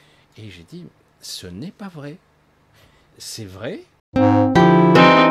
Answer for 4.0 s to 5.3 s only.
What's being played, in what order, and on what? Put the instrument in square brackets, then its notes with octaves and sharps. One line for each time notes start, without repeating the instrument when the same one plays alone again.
[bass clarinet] G#2 [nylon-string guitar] C4
[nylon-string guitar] D3 F3 [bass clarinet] E4 [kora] G4
[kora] E3 D4 [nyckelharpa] C4 D#4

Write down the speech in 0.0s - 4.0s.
et j'ai dit, ce n'est pas vrai. C'est vrai,